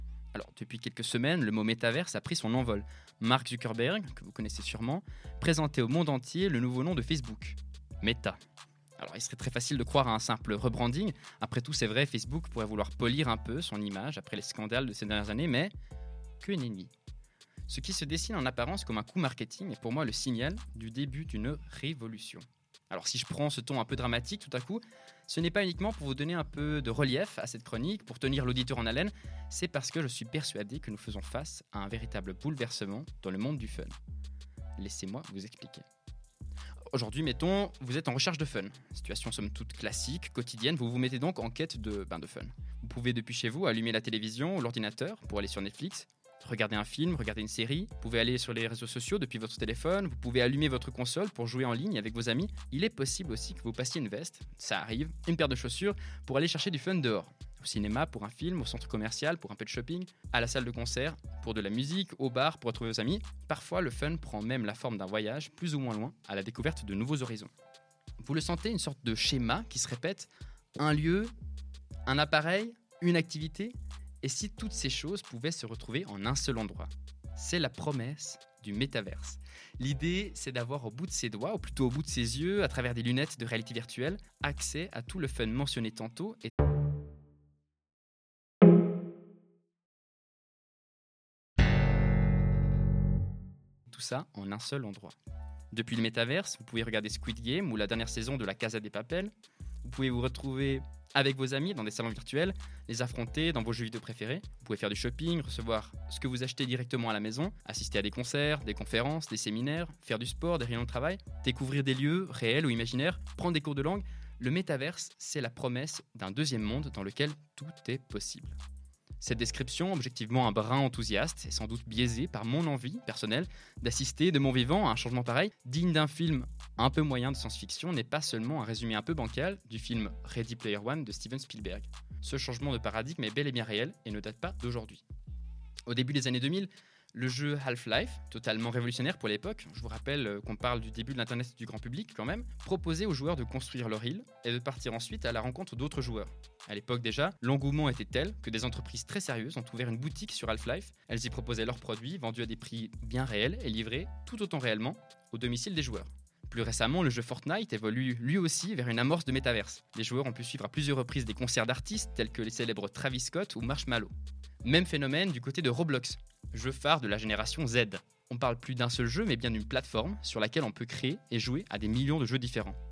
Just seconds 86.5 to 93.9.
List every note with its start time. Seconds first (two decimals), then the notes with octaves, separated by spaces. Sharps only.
86.59 D2
88.62 F3 G#3
91.58 F#1 F#2 A2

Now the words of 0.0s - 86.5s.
Alors, depuis quelques semaines, le mot métaverse a pris son envol. Mark Zuckerberg, que vous connaissez sûrement, présentait au monde entier le nouveau nom de Facebook, Meta. Alors, il serait très facile de croire à un simple rebranding. Après tout, c'est vrai, Facebook pourrait vouloir polir un peu son image après les scandales de ces dernières années, mais que nenni. Ce qui se dessine en apparence comme un coup marketing est pour moi le signal du début d'une révolution. Alors si je prends ce ton un peu dramatique tout à coup, ce n'est pas uniquement pour vous donner un peu de relief à cette chronique, pour tenir l'auditeur en haleine, c'est parce que je suis persuadé que nous faisons face à un véritable bouleversement dans le monde du fun. Laissez-moi vous expliquer. Aujourd'hui, mettons, vous êtes en recherche de fun. Situation somme toute classique, quotidienne, vous vous mettez donc en quête de, ben, de fun. Vous pouvez depuis chez vous allumer la télévision ou l'ordinateur pour aller sur Netflix, regarder un film, regarder une série. Vous pouvez aller sur les réseaux sociaux depuis votre téléphone. Vous pouvez allumer votre console pour jouer en ligne avec vos amis. Il est possible aussi que vous passiez une veste, ça arrive, une paire de chaussures pour aller chercher du fun dehors. Au cinéma pour un film, au centre commercial pour un peu de shopping, à la salle de concert pour de la musique, au bar pour retrouver vos amis. Parfois, le fun prend même la forme d'un voyage plus ou moins loin à la découverte de nouveaux horizons. Vous le sentez, une sorte de schéma qui se répète un lieu, un appareil, une activité et si toutes ces choses pouvaient se retrouver en un seul endroit? C'est la promesse du métaverse. L'idée, c'est d'avoir au bout de ses doigts, ou plutôt au bout de ses yeux, à travers des lunettes de réalité virtuelle, accès à tout le fun mentionné tantôt, et